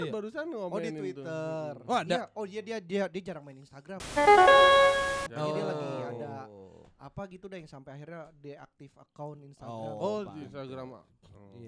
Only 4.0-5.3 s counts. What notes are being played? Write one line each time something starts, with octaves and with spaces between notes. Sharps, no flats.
D4
G#4
F#4
C#5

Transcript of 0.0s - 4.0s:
dia? barusan Oh di. Twitter. Oh, ada? Iya, oh dia dia dia dia jarang main Instagram.